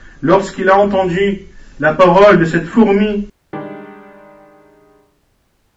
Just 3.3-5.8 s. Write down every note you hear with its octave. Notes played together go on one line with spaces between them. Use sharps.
D#3 G3 G#3 D4